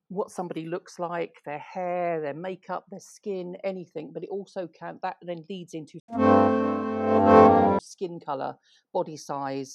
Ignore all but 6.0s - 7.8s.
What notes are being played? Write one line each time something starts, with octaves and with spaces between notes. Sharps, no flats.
A#3
G2 A3 C4
G2
G2
F2 A3 C4
A#3
G3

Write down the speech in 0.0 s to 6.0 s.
what somebody looks like, their hair, their makeup, their skin, anything, but it also can, that then leads into